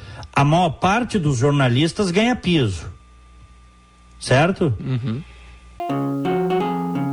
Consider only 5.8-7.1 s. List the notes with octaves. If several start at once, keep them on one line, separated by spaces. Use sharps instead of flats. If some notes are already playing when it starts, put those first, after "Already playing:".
Already playing: F4
C#3
F3 F#4
F#4
F2 G#4
C#3